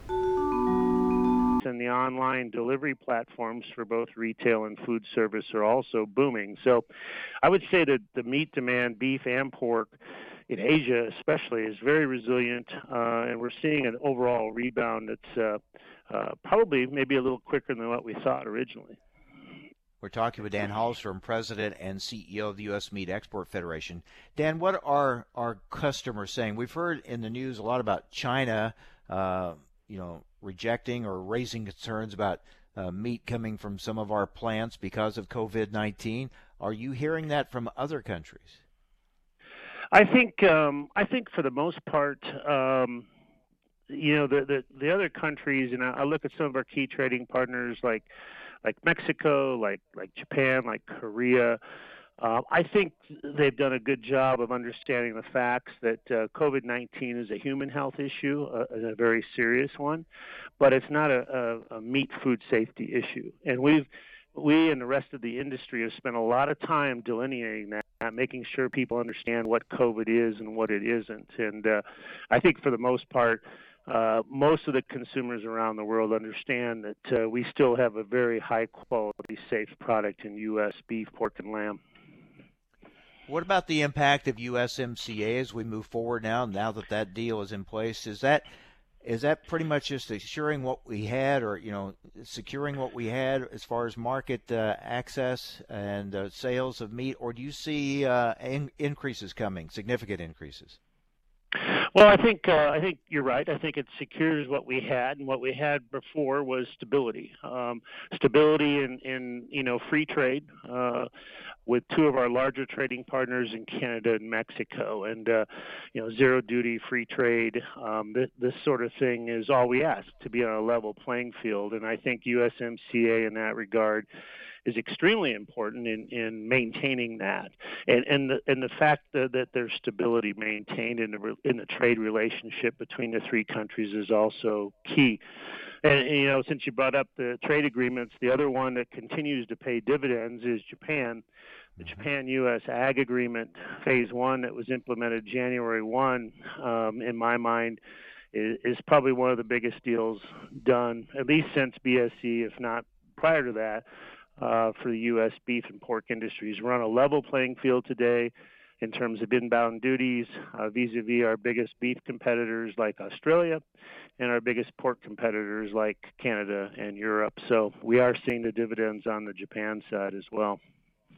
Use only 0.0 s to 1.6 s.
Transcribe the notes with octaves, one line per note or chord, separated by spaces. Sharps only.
F#4 A5
F#4
D4
B3
F#3
D4
D4
B3
B3 A5
D4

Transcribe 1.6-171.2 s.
And the online delivery platforms for both retail and food service are also booming. So, I would say that the meat demand, beef and pork, in Asia especially, is very resilient, uh, and we're seeing an overall rebound that's uh, probably maybe a little quicker than what we thought originally. We're talking with Dan Hallstrom, President and CEO of the U.S. Meat Export Federation. Dan, what are our customers saying? We've heard in the news a lot about China, uh, you know, rejecting or raising concerns about uh, meat coming from some of our plants because of COVID 19. Are you hearing that from other countries? I think um, I think for the most part, um, you know, the, the the other countries, and I, I look at some of our key trading partners like like Mexico, like like Japan, like Korea. Uh, I think they've done a good job of understanding the facts that uh, COVID 19 is a human health issue, uh, a very serious one, but it's not a, a, a meat food safety issue. And we've we and the rest of the industry have spent a lot of time delineating that, making sure people understand what COVID is and what it isn't. And uh, I think for the most part, uh, most of the consumers around the world understand that uh, we still have a very high quality, safe product in U.S. beef, pork, and lamb. What about the impact of USMCA as we move forward now? Now that that deal is in place, is that is that pretty much just assuring what we had, or you know, securing what we had as far as market uh, access and uh, sales of meat, or do you see uh, in- increases coming, significant increases? Well, I think uh, I think you're right. I think it secures what we had, and what we had before was stability. Um, stability in, in you know free trade uh, with two of our larger trading partners in Canada and Mexico, and uh, you know zero duty free trade. Um, th- this sort of thing is all we ask to be on a level playing field, and I think USMCA in that regard is extremely important in, in maintaining that, and and the and the fact that, that there's stability maintained in the in the trade relationship between the three countries is also key. And you know, since you brought up the trade agreements, the other one that continues to pay dividends is Japan. The mm-hmm. Japan-U.S. Ag Agreement Phase One that was implemented January one, um, in my mind, is, is probably one of the biggest deals done, at least since BSE, if not prior to that uh, for the U.S. beef and pork industries. We're on a level playing field today in terms of inbound duties uh, vis-a-vis our biggest beef competitors like Australia and our biggest pork competitors like Canada and Europe. So we are seeing the dividends on the Japan side as well.